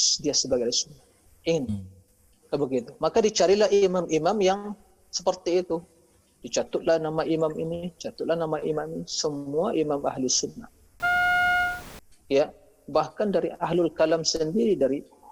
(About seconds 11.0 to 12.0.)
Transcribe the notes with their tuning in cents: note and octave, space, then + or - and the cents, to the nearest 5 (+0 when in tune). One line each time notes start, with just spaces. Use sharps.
F5 +45